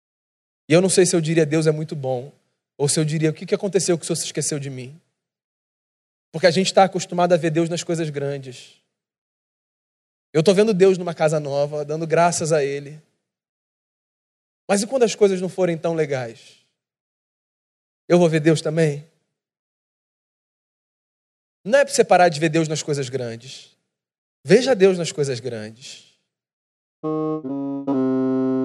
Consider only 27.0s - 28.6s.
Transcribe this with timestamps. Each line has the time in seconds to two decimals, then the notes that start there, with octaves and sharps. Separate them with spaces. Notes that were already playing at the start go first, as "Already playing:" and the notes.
27.04 D#3
27.44 C3
27.49 C#3
27.87 C#3
27.93 C3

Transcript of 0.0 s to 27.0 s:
E eu não sei se eu diria Deus é muito bom, ou se eu diria: o que aconteceu que o Senhor se esqueceu de mim? Porque a gente está acostumado a ver Deus nas coisas grandes. Eu estou vendo Deus numa casa nova, dando graças a Ele. Mas e quando as coisas não forem tão legais? Eu vou ver Deus também? Não é para você parar de ver Deus nas coisas grandes. Veja Deus nas coisas grandes